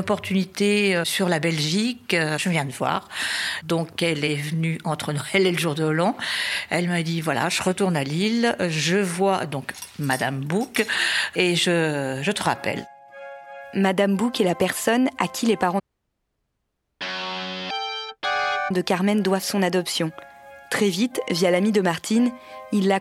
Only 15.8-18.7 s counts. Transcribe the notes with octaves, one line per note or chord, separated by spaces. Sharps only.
F#2
A4 G5
G#4 D5 F#5 G5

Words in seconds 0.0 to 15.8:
opportunité euh, sur la Belgique, euh, je viens de voir. Donc, elle est venue entre Noël et le jour de l'an. Elle m'a dit, voilà, je retourne à Lille, je vois donc Madame Bouc et je, je te rappelle. Madame Bouc est la personne à qui les parents